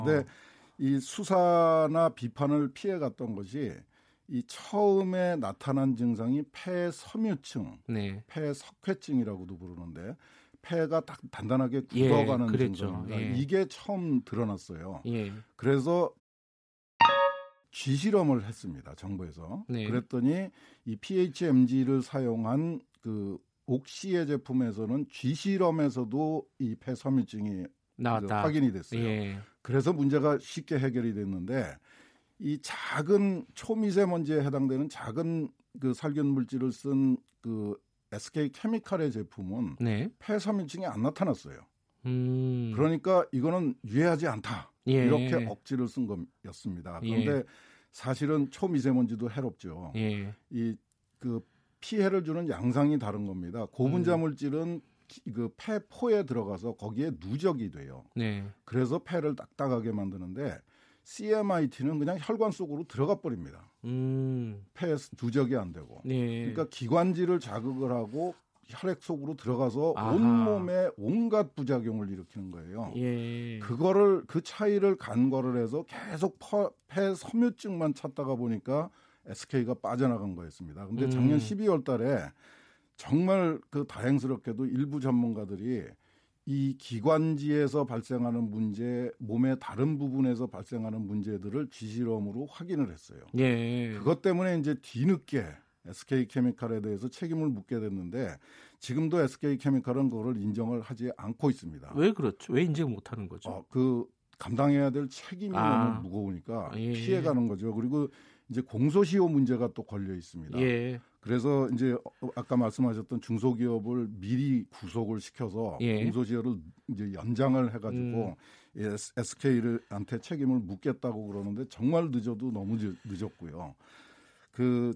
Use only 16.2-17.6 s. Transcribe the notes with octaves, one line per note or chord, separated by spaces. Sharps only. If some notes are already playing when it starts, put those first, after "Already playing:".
C#5 A#5 D#6